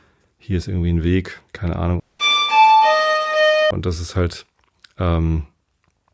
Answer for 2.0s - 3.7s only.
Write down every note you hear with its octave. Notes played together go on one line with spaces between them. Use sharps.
D6
A5
D#5
D#5